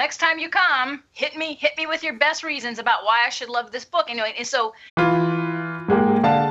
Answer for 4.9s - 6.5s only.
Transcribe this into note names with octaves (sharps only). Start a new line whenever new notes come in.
E3 F4
G#2 G#3 A#3 G4
D3 F5 A5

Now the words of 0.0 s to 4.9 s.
next time you come, hit me hit me with your best reasons about why I should love this book." Anyway, and so